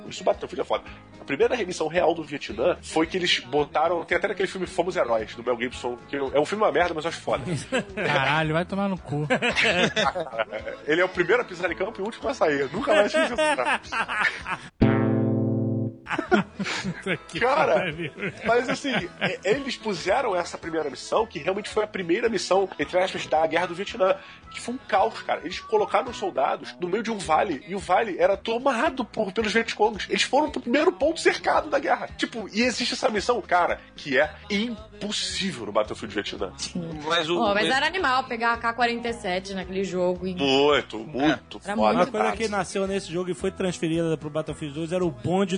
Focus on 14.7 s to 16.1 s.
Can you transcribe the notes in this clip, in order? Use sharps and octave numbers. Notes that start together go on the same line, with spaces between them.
A2 C3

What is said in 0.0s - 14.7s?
Isso Battlefield é foda. A primeira missão real do Vietnã foi que eles botaram. Tem até naquele filme Fomos Heróis, do Mel Gibson, que é um filme uma merda, mas eu acho foda. Caralho, vai tomar no cu. Ele é o primeiro a pisar em campo e o último a sair. Nunca mais tive